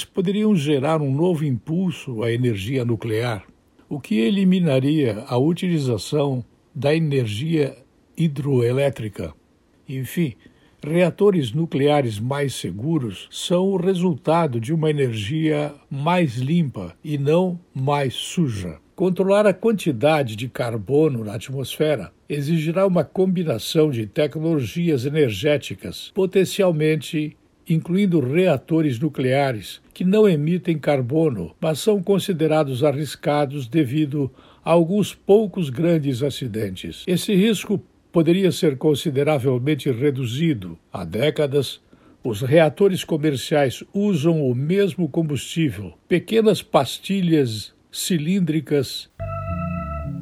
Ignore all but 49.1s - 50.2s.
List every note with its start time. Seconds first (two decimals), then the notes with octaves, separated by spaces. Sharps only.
49.19 G1 E5
49.48 F2 D3 F3
49.76 D2
50.05 C#3 F3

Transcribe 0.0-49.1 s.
poderiam gerar um novo impulso à energia nuclear, o que eliminaria a utilização da energia hidroelétrica. Enfim, Reatores nucleares mais seguros são o resultado de uma energia mais limpa e não mais suja. Controlar a quantidade de carbono na atmosfera exigirá uma combinação de tecnologias energéticas, potencialmente incluindo reatores nucleares, que não emitem carbono, mas são considerados arriscados devido a alguns poucos grandes acidentes. Esse risco poderia ser consideravelmente reduzido. Há décadas, os reatores comerciais usam o mesmo combustível, pequenas pastilhas cilíndricas